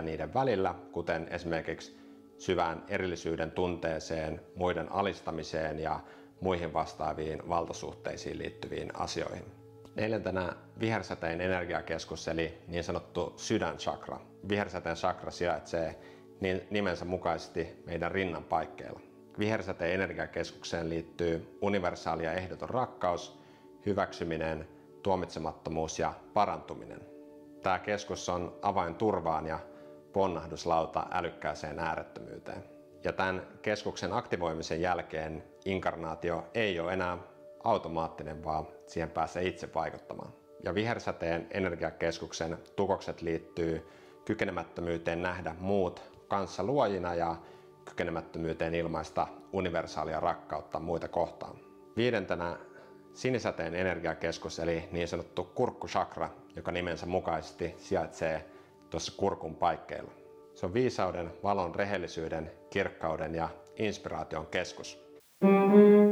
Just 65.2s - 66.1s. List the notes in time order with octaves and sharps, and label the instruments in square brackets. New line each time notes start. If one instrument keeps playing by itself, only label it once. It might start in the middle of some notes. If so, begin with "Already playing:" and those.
[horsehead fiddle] G3
G#3